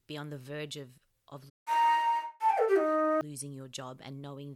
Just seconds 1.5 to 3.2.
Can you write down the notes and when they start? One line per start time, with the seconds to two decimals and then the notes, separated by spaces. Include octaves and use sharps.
1.68 A#5
2.41 A5
2.50 G5
2.58 A4
2.68 G4
2.76 D#4